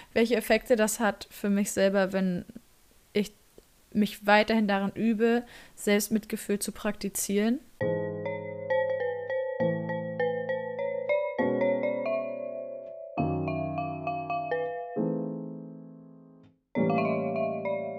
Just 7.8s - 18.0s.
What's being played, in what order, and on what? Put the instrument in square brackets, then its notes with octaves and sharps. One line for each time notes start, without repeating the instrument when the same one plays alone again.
[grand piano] G#2 E3 G#3 [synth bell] C5
[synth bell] C#5
C5
C5
B4
C5
[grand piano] A2 E3 A3 [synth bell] C5
[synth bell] C5
B4
C5
C#5
D5
[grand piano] B2 G#3 C#4 F#4 B4 [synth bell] C5
[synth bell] C#5
D5
E5
[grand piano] F#2 D#3 F#3 [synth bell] F5
[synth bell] E5
F5
F5
F5
B4
[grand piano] E3 A3 C4 D#4 G#4
[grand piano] A2 E3 G3 A#3 C#4 [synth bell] C#5
[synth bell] F5
E5
D#5
E5
D5